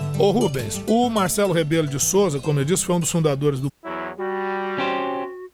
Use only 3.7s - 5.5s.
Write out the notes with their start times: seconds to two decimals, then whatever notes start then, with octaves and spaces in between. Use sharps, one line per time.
3.84 E2 F#3 E4
4.18 G3 F#4
4.78 C#4 G4 C5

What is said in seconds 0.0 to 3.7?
Ô Rubens, o Marcelo Rebelo de Souza, como eu disse, foi um dos fundadores do